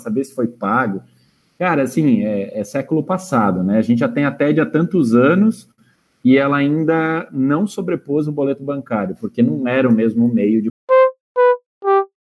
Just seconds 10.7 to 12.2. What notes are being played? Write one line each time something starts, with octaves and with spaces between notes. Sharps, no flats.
C5
B4
G4